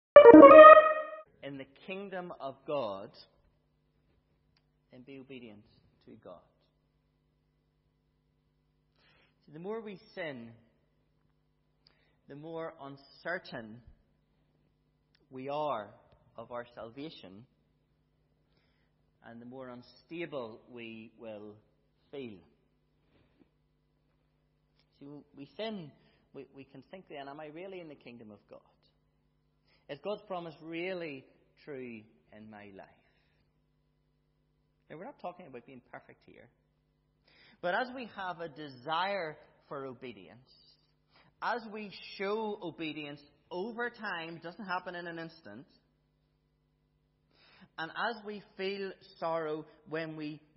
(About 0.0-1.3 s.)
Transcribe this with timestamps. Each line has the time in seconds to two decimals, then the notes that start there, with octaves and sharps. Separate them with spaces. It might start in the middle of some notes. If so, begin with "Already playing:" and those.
0.16 D5
0.25 A#4
0.33 D#4
0.42 C#5
0.51 D#5